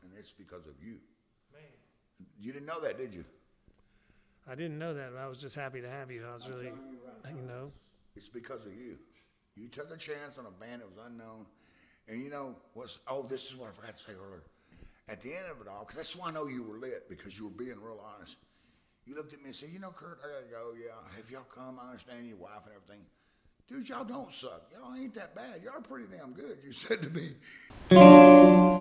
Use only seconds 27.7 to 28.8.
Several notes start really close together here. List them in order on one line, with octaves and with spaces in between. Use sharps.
F#3 F4 D4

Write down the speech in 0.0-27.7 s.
And it's because of you. Man, you didn't know that did you I didn't know that, but I was just happy to have you. I was really, you know, It's because of you. You took a chance on a band that was unknown, and you know what's? Oh, this is what I forgot to say earlier. At the end of it all, because that's why I know you were lit because you were being real honest. You looked at me and said, "You know, Kurt, I gotta go. Yeah, if y'all come, I understand your wife and everything. Dude, y'all don't suck. Y'all ain't that bad. Y'all are pretty damn good." You said to me,